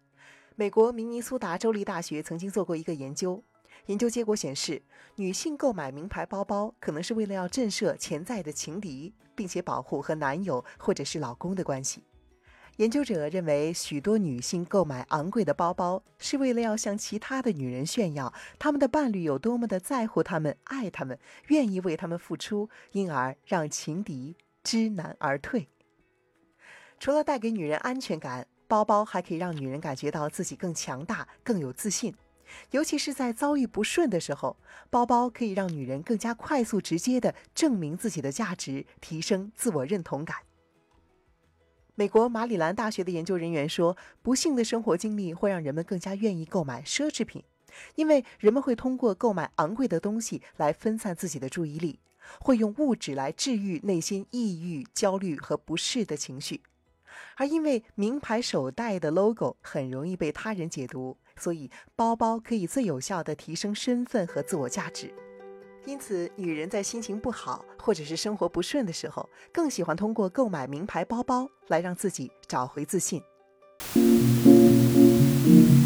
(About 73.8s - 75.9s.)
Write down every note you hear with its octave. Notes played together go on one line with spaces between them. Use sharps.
A#3 C#4 F4
B2
A#3 C#4 F4
B2
A#3 C#4 F4
C#3
F3 A#3 D#4
C#3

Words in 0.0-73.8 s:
美国明尼苏达州立大学曾经做过一个研究，研究结果显示，女性购买名牌包包可能是为了要震慑潜在的情敌，并且保护和男友或者是老公的关系。研究者认为，许多女性购买昂贵的包包，是为了要向其他的女人炫耀他们的伴侣有多么的在乎他们、爱他们、愿意为他们付出，因而让情敌知难而退。除了带给女人安全感，包包还可以让女人感觉到自己更强大、更有自信，尤其是在遭遇不顺的时候，包包可以让女人更加快速、直接地证明自己的价值，提升自我认同感。美国马里兰大学的研究人员说，不幸的生活经历会让人们更加愿意购买奢侈品，因为人们会通过购买昂贵的东西来分散自己的注意力，会用物质来治愈内心抑郁、焦虑和不适的情绪。而因为名牌手袋的 logo 很容易被他人解读，所以包包可以最有效地提升身份和自我价值。因此，女人在心情不好或者是生活不顺的时候，更喜欢通过购买名牌包包来让自己找回自信。